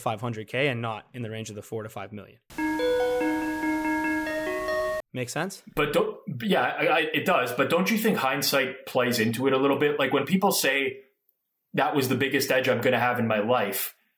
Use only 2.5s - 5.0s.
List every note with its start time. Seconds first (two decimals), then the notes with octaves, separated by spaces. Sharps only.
2.58 D#4
2.79 B4
3.00 F#5
3.21 D#4
3.42 D#4
3.63 D#4
3.85 D#4
4.04 D#4
4.27 D#5
4.47 F#4
4.68 D#5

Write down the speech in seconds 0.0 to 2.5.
500k and not in the range of the 4 to 5 million.